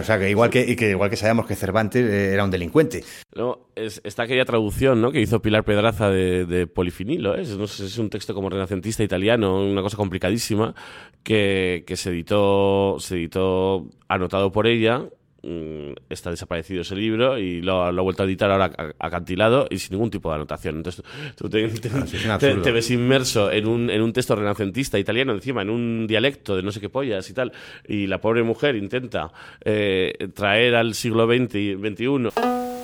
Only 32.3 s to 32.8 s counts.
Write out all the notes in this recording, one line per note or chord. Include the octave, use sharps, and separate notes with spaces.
A#3
B3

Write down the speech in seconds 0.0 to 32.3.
O sea, que igual que, igual que sabíamos que Cervantes eh, era un delincuente. No, es, está aquella traducción ¿no? que hizo Pilar Pedraza de, de Polifinilo, ¿eh? es, no sé, es un texto como renacentista italiano, una cosa complicadísima, que, que se editó, se editó anotado por ella. Mm, Está desaparecido ese libro y lo, lo ha vuelto a editar ahora acantilado y sin ningún tipo de anotación. Entonces tú te, te- Ah, te ves inmerso en un, en un texto renacentista italiano, encima en un dialecto de no sé qué pollas y tal, y la pobre mujer intenta eh, traer al siglo XX y XXI